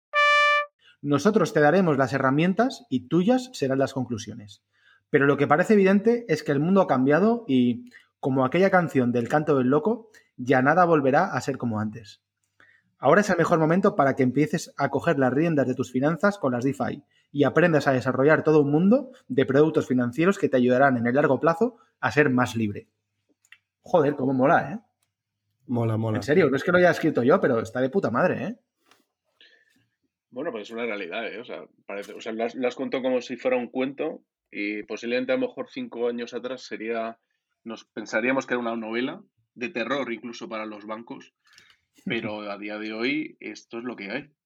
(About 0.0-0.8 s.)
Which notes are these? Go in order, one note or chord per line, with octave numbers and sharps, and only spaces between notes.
D5